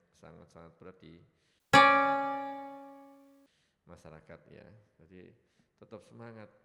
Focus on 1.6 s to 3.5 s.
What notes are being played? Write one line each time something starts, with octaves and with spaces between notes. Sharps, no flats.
C#4 D5